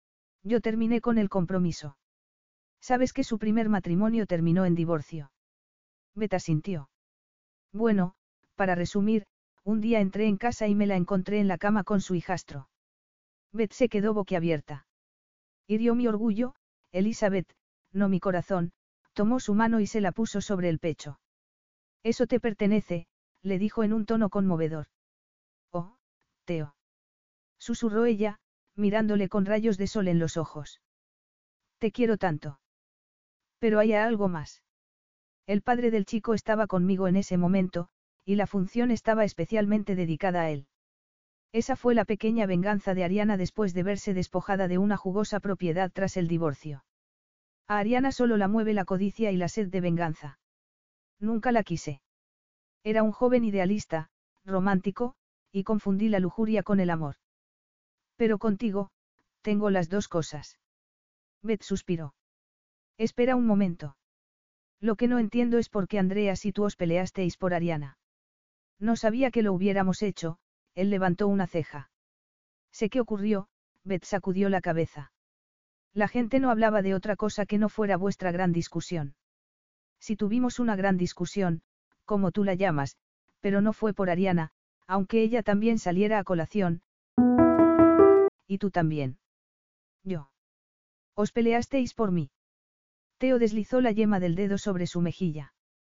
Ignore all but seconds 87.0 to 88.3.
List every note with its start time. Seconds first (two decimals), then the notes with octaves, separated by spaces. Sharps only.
87.18 B3
87.38 E4
87.59 E4
87.79 E4
87.99 G4